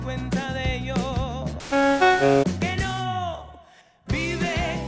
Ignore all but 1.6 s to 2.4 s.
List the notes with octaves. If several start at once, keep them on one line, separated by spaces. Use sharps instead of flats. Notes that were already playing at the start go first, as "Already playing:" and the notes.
C#4
F#4
C#3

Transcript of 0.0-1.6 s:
cuenta de ello.